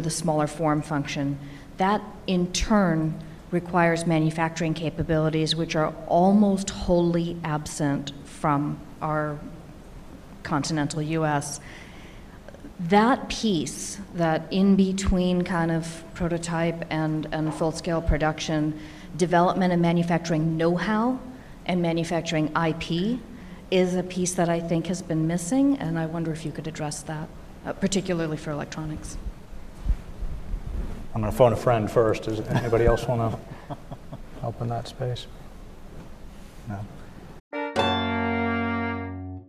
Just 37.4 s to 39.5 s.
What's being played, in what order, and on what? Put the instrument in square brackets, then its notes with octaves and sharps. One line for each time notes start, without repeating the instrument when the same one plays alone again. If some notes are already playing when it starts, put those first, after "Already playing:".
[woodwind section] D4 A#4
[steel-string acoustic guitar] F#2 A5 [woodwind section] A#3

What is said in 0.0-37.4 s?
a smaller form function. That in turn requires manufacturing capabilities which are almost wholly absent from our continental US. That piece, that in between kind of prototype and, and full scale production, development and manufacturing know how and manufacturing IP is a piece that I think has been missing, and I wonder if you could address that, uh, particularly for electronics. I'm going to phone a friend first. Does anybody else want to help in that space? No.